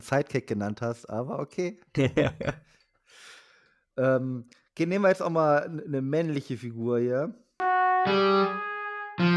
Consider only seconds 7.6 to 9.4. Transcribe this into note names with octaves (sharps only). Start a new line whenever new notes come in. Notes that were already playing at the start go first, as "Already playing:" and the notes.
Already playing: F#4
G3 G#4
F3